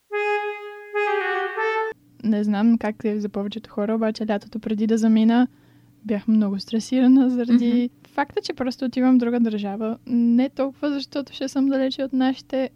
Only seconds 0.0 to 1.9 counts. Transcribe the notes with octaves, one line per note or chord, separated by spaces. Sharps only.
G#4
G#4
G4
F#4
G4
A4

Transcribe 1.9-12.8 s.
не знам как е за повечето хора, обаче лятото преди да замина бях много стресирана заради факта, че просто отивам в друга държава. Не толкова, защото ще съм далече от нашите.